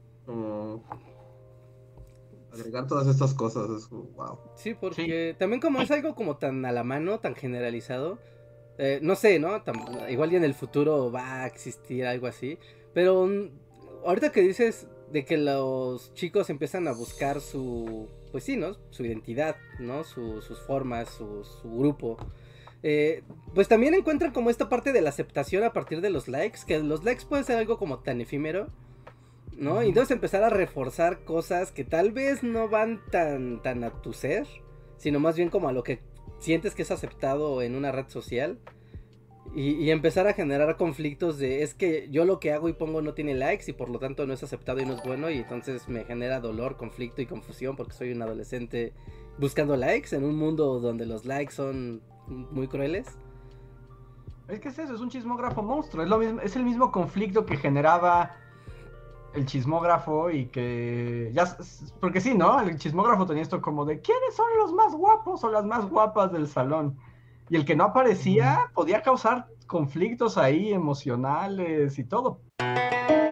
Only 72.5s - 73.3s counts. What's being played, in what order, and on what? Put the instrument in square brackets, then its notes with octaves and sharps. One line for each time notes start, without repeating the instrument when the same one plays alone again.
[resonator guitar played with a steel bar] B2
B3
B3
[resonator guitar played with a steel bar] A3 [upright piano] D#4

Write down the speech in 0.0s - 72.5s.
Como agregar todas estas cosas es como, wow. Sí, porque también como es algo como tan a la mano, tan generalizado, eh, no sé, ¿no? Tam- igual y en el futuro va a existir algo así, pero ahorita que dices de que los chicos empiezan a buscar su, pues sí, ¿no? Su identidad, ¿no? Su- sus formas, su, su grupo. Eh, pues también encuentran como esta parte de la aceptación a partir de los likes, que los likes pueden ser algo como tan efímero, ¿no? Y entonces empezar a reforzar cosas que tal vez no van tan, tan a tu ser, sino más bien como a lo que sientes que es aceptado en una red social. Y, y empezar a generar conflictos de es que yo lo que hago y pongo no tiene likes y por lo tanto no es aceptado y no es bueno y entonces me genera dolor, conflicto y confusión porque soy un adolescente buscando likes en un mundo donde los likes son muy crueles. Es que es eso, es un chismógrafo monstruo. Es, lo mismo, es el mismo conflicto que generaba el chismógrafo y que. ya Porque sí, ¿no? El chismógrafo tenía esto como de ¿quiénes son los más guapos o las más guapas del salón? Y el que no aparecía podía causar conflictos ahí emocionales y todo.